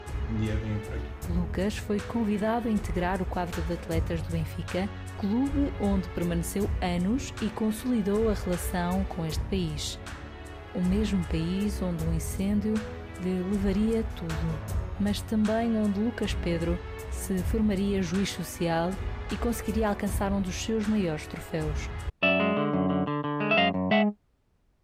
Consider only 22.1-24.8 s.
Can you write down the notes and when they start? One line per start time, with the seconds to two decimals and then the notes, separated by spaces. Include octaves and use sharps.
22.23 F#2 D5 E5
22.40 G#3
22.57 D3
22.73 F#2
22.90 D3
23.07 D3
23.24 D3
23.40 G#3
23.51 E5
23.57 F#2 D#5 F5
23.74 F#2
23.91 G#3 E5 F#5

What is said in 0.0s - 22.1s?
dia venho. Lucas foi convidado a integrar o quadro de atletas do Benfica, clube onde permaneceu anos e consolidou a relação com este país. O mesmo país onde um incêndio lhe levaria tudo, mas também onde Lucas Pedro se formaria juiz social e conseguiria alcançar um dos seus maiores troféus,